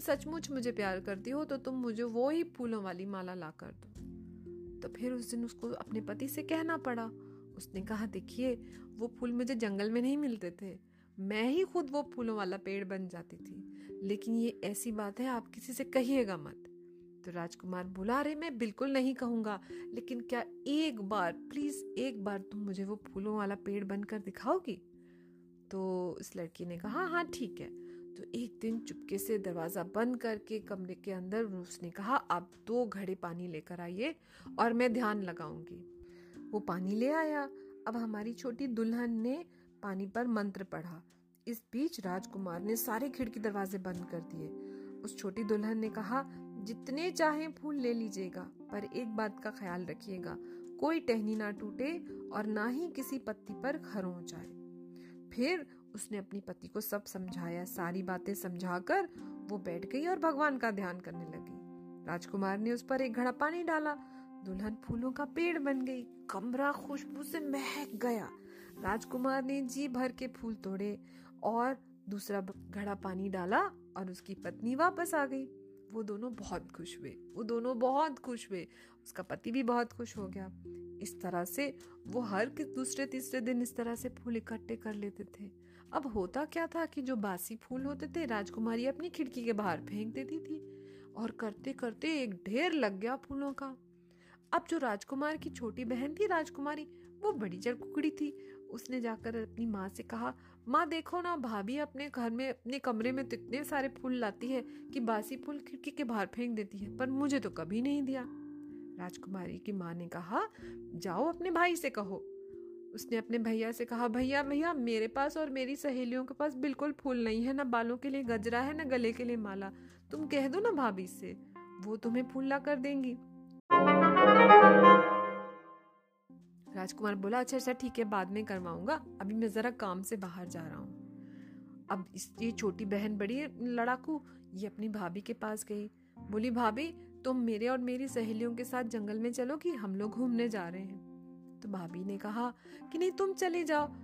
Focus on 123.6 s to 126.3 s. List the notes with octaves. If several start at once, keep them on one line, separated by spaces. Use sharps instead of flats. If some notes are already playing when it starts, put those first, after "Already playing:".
D#2 C#3 F#3 F4
D4
E4
G#2 E3 G3 F#4
G#4
A4
A#4
G#4
G#2 E3 G3 G4
F4